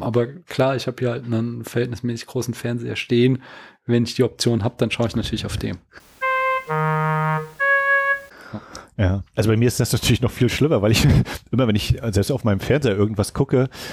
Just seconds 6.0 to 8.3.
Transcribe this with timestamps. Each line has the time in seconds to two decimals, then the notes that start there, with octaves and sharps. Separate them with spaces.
6.21 C5
6.68 D#3
7.60 C#5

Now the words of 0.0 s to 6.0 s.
Aber klar, ich habe hier halt einen verhältnismäßig großen Fernseher stehen. Wenn ich die Option habe, dann schaue ich natürlich auf dem.